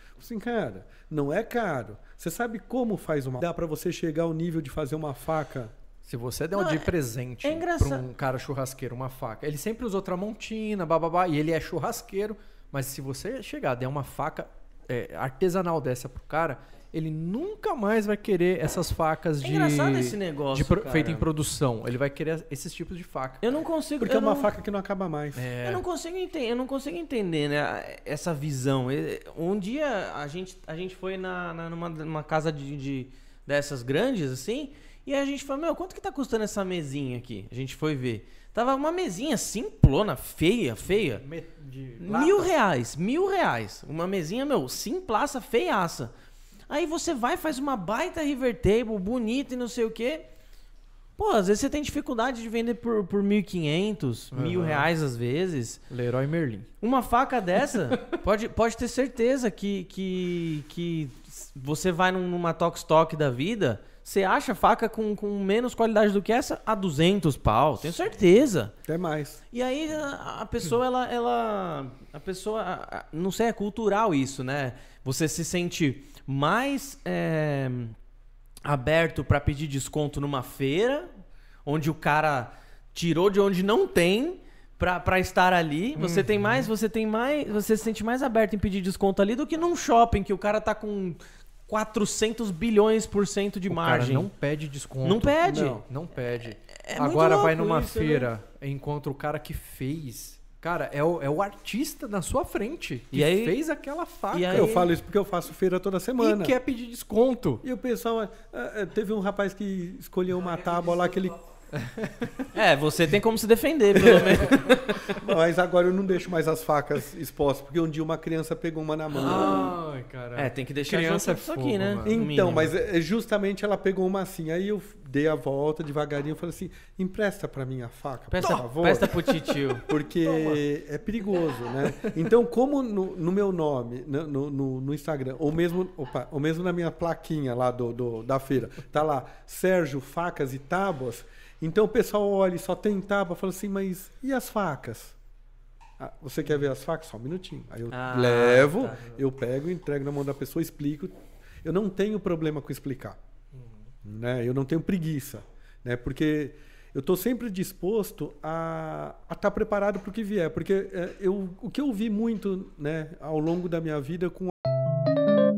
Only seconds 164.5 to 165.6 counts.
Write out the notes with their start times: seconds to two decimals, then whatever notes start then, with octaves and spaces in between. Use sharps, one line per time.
164.65 C3 E5
164.86 D#3
165.06 C#4 D#5
165.17 D5
165.27 G#3 D5
165.38 C5